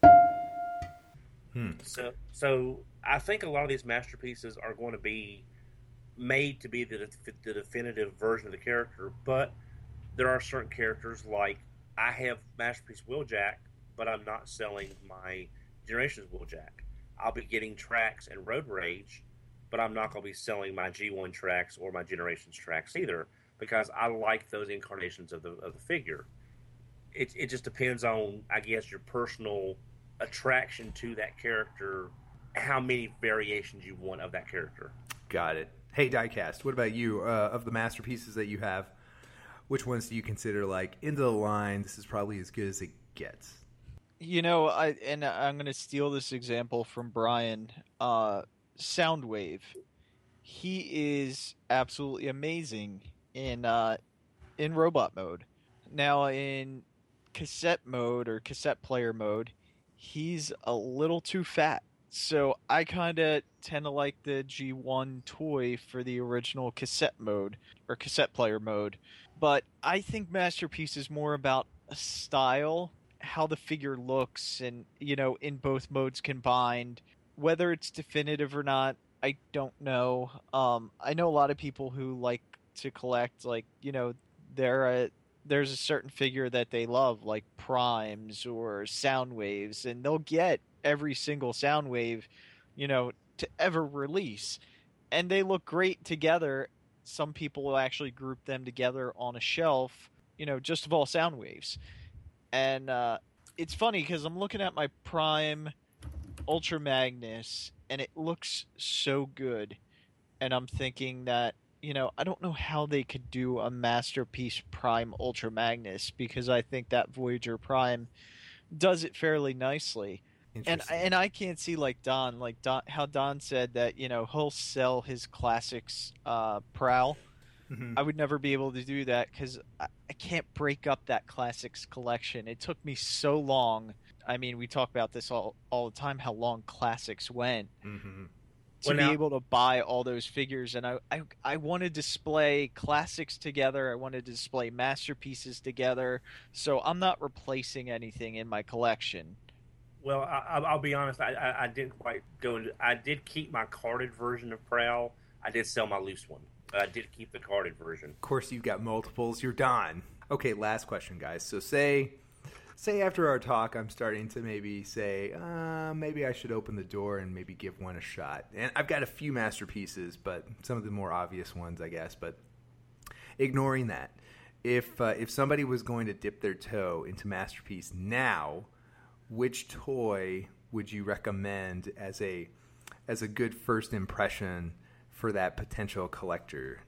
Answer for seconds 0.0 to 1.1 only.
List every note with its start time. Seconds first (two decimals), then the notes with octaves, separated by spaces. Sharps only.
0.03 F5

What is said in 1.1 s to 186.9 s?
Hmm. So, so I think a lot of these masterpieces are going to be made to be the, the definitive version of the character, but there are certain characters like I have Masterpiece Wheeljack, but I'm not selling my Generations Wheeljack. I'll be getting tracks and Road Rage, but I'm not going to be selling my G1 tracks or my Generations tracks either because I like those incarnations of the of the figure. It it just depends on I guess your personal attraction to that character, how many variations you want of that character. Got it. Hey, Diecast, what about you? Uh, of the masterpieces that you have, which ones do you consider like into the line? This is probably as good as it gets. You know, I and I'm going to steal this example from Brian. Uh, Soundwave, he is absolutely amazing in uh, in robot mode. Now in cassette mode or cassette player mode, he's a little too fat. So I kind of tend to like the G1 toy for the original cassette mode or cassette player mode. But I think Masterpiece is more about a style how the figure looks and you know in both modes combined whether it's definitive or not i don't know um, i know a lot of people who like to collect like you know there a, there's a certain figure that they love like primes or Soundwaves and they'll get every single Soundwave you know to ever release, and they look great together. Some people will actually group them together on a shelf, you know, just of all Soundwaves. And uh, it's funny because I'm looking at my Prime Ultra Magnus, and it looks so good. And I'm thinking that you know, I don't know how they could do a masterpiece Prime Ultra Magnus because I think that Voyager Prime does it fairly nicely. And and I can't see like Don, like Don, how Don said that you know he'll sell his classics uh, Prowl. Mm-hmm. I would never be able to do that because I, I, can't break up that classics collection. It took me so long. I mean, we talk about this all all the time how long classics went. Mm-hmm to well, now, be able to buy all those figures and I, I I want to display classics together I want to display masterpieces together so I'm not replacing anything in my collection well I, will be honest I, I, I, didn't quite go into I did keep my carded version of Prowl. I did sell my loose one but I did keep the carded version. Of course you've got multiples. You're done. Okay last question guys. So say say after our talk, I'm starting to maybe say, uh, maybe I should open the door and maybe give one a shot. And I've got a few masterpieces, but some of the more obvious ones, I guess. But ignoring that, if uh, if somebody was going to dip their toe into masterpiece now, which toy would you recommend as a as a good first impression for that potential collector?